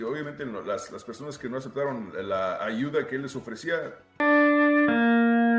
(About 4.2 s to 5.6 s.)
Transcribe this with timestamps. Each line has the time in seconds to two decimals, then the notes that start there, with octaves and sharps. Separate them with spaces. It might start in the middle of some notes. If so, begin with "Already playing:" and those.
Already playing: D4
4.88 A#3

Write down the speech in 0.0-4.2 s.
Obviamente, las, las personas que no aceptaron la ayuda que él les ofrecía